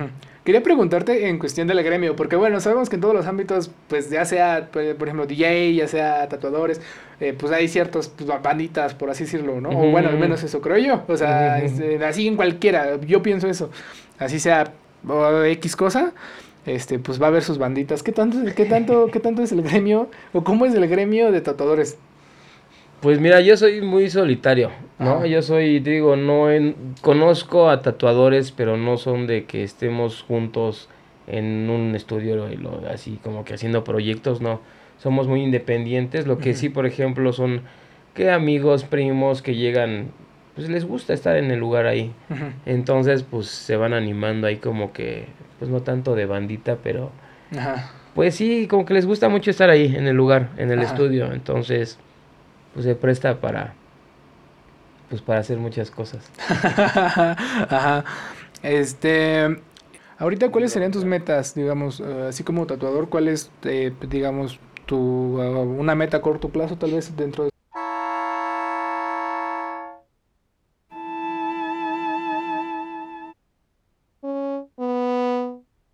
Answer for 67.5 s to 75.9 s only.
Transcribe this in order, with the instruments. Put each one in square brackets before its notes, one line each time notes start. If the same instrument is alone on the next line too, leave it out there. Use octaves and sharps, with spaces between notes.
[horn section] E4 C#5 F5 A5 A#5
[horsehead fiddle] E4 A5
[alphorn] C#4
B3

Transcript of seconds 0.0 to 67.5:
Quería preguntarte en cuestión del gremio, porque bueno, sabemos que en todos los ámbitos, pues ya sea, pues, por ejemplo, DJ, ya sea tatuadores, eh, pues hay ciertas pues, ba- banditas, por así decirlo, ¿no? O bueno, al menos eso creo yo. O sea, este, así en cualquiera, yo pienso eso. Así sea o X cosa, este, pues va a haber sus banditas. ¿Qué tanto, qué tanto, qué tanto es el gremio? ¿O cómo es el gremio de tatuadores? Pues mira, yo soy muy solitario, ¿no? Ajá. Yo soy, digo, no en- conozco a tatuadores, pero no son de que estemos juntos en un estudio y lo- así como que haciendo proyectos, no. Somos muy independientes, lo que sí, por ejemplo, son que amigos, primos que llegan, pues les gusta estar en el lugar ahí. Entonces, pues se van animando ahí como que, pues no tanto de bandita, pero Ajá. pues sí, como que les gusta mucho estar ahí en el lugar, en el Ajá. estudio. Entonces, pues se presta para, pues para hacer muchas cosas. Ajá. Este. Ahorita, ¿cuáles serían tus metas, digamos, eh, así como tatuador? ¿Cuál es, eh, digamos, tu uh, una meta a corto plazo, tal vez dentro de